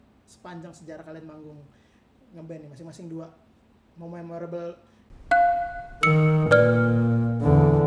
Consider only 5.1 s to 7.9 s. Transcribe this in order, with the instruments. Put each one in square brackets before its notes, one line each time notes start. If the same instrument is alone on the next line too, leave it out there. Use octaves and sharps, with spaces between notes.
[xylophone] F5 F#6
[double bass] D#3 [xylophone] E6 C#7
[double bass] A#2 [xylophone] B4 D5 F6
[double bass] E2 D3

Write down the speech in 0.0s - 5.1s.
sepanjang sejarah kalian manggung ngeband nih masing-masing dua. Mau memorable